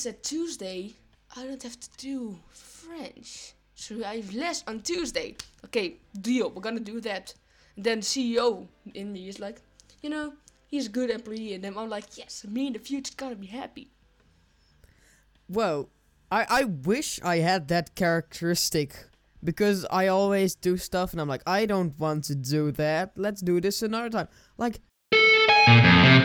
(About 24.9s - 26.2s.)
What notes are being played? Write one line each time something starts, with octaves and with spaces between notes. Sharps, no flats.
A4
G#5
A#2
F2
C3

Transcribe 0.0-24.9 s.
that Tuesday I don't have to do French. So I have less on Tuesday. Okay, deal, we're gonna do that. And then CEO in me is like, you know, he's a good employee. And then I'm like, yes, me in the future gonna be happy. Whoa, I, I wish I had that characteristic because I always do stuff and I'm like, I don't want to do that. Let's do this another time. Like,